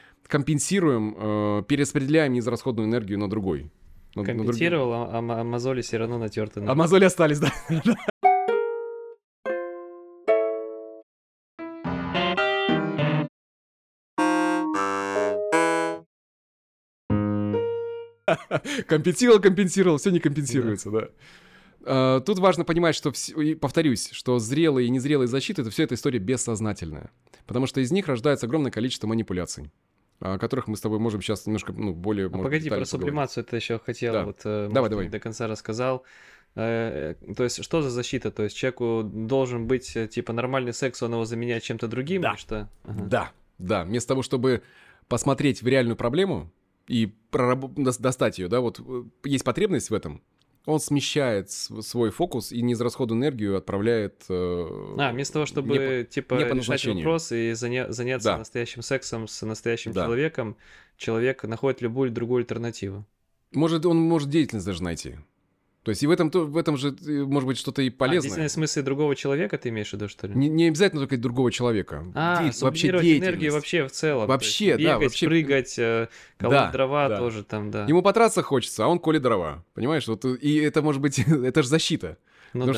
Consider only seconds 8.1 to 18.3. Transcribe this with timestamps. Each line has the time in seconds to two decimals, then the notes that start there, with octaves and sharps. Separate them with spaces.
8.23 G4 F#5 G5
8.48 G#4 A#4
9.46 F4 C5
10.27 E4 A4 C#5 E5
11.59 E4
11.85 F#1 C2 F2
12.15 F#3 F4 C6
12.37 G4 D#5 F6
12.69 D#3 E3 G3
12.98 D3 D#3 B3 D4
14.18 F3 D#4 A#5 C#6
14.74 G2 D6 E6
15.16 G#4 D#5
15.52 E3
17.10 G#2
17.53 A#4